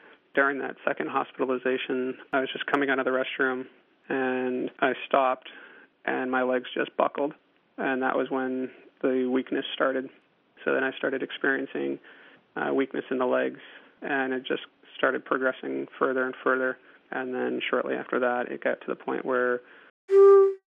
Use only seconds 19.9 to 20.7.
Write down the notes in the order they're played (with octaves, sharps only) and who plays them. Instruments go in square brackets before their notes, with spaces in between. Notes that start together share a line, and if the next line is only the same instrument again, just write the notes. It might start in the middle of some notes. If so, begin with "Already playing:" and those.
[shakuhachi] G4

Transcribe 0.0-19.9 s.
During that second hospitalization, I was just coming out of the restroom, and I stopped, and my legs just buckled, and that was when the weakness started. So then I started experiencing uh, weakness in the legs, and it just started progressing further and further. And then shortly after that, it got to the point where